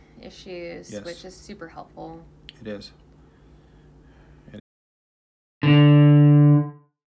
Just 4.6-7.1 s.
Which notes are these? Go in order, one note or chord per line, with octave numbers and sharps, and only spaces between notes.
D3